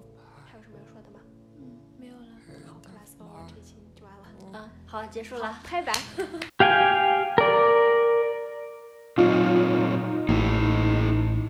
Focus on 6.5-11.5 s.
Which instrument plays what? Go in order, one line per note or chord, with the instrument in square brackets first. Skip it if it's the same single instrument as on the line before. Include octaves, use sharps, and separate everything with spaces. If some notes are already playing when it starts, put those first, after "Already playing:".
[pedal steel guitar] G4 F5 G5 G#5
A#4 D5
[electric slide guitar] A#2 F#3 C4 [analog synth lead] D#4 [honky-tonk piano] F4
[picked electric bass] A1 [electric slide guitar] A#3 E4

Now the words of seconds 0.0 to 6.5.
还有什么要说的吗？嗯，没有了。好，class over，这期就完了。嗯，好，结束了。拍板，